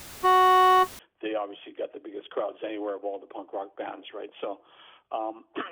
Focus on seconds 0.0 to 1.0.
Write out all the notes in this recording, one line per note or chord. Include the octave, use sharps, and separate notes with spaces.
F#4